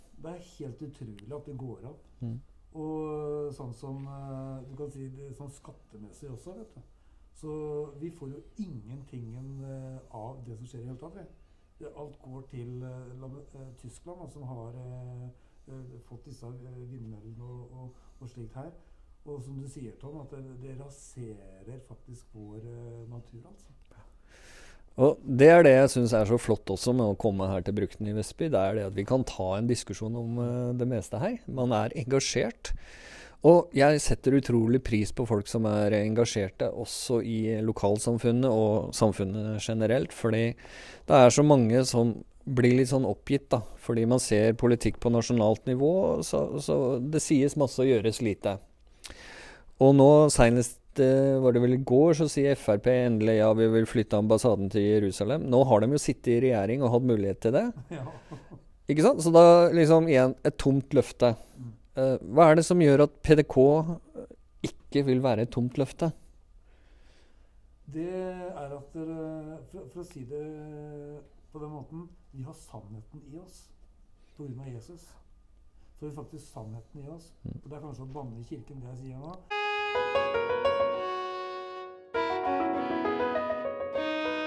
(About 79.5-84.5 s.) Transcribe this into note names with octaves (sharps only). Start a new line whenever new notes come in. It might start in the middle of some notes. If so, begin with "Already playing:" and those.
Already playing: G#4
B4
C#5
A#4
B4
C#5
C#5
F#4
E4 A#4
F#4
C#4 F#4
E4
B3 C#4
E4
G#4
B4
D#5
D#5
C#5
C#5
D#4 C#5
B4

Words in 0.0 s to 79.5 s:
Det er helt utrolig at det går an. Mm. Og sånn som eh, du kan si det, sånn skattemessig også, vet du. Så vi får jo ingenting eh, av det som skjer i hele tatt. Alt går til eh, Tyskland, som har fått disse vindmøllene og, og, og slikt her. Og som du sier, Tom, at det, det raserer faktisk vår natur, altså. Og det er det jeg syns er så flott også med å komme her til Brukten i Vestby. Det er det at vi kan ta en diskusjon om eh, det meste her. Man er engasjert. Og jeg setter utrolig pris på folk som er engasjerte, også i lokalsamfunnet og samfunnet generelt. Fordi det er så mange som blir litt sånn oppgitt, da. Fordi man ser politikk på nasjonalt nivå, så, så det sies masse og gjøres lite. Og nå seinest var det vel i går, så sier Frp endelig ja, vi vil flytte ambassaden til Jerusalem. Nå har de jo sittet i regjering og hatt mulighet til det. Ja. Ikke sant? Så da liksom igjen et tomt løfte. Mm. Eh, hva er det som gjør at PDK ikke vil være et tomt løfte? Det er at dere for, for å si det på den måten Vi har sannheten i oss pga. Jesus. Så har vi faktisk sannheten i oss. Mm. Og Det er kanskje å banne i kirken, det jeg sier nå,